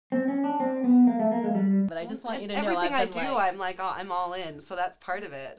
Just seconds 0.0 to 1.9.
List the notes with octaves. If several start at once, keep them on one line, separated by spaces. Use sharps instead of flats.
C4
C#4
D4
C4
B3
A#3
A3
A#3
G#3
G3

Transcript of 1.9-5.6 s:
But I just want you to know everything I do, like- I'm like, oh, I'm all in. So that's part of it.